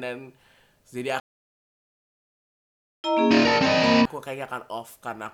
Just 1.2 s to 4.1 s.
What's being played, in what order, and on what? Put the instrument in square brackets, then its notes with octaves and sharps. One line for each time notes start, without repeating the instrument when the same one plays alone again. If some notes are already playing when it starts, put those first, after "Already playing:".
[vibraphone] E4 D#5 A#5
A#3 C#4 G#4
[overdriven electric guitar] D#4 F4 [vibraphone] D5
[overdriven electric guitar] A#4 A5
C4 D#5
[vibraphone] A#3 A#4 B5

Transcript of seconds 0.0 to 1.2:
then jadi